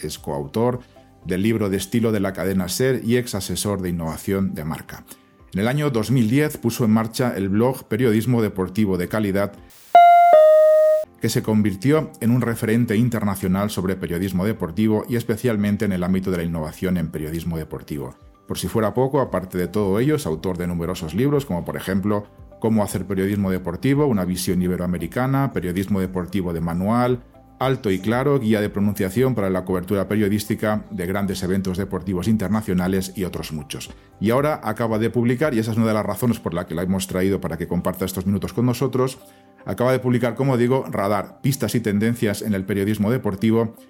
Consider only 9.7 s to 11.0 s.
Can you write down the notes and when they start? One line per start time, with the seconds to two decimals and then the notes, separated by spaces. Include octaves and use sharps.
9.95 F5
10.33 D#5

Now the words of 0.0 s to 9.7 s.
Es coautor del libro de estilo de la cadena SER y ex asesor de innovación de marca. En el año 2010 puso en marcha el blog Periodismo Deportivo de Calidad,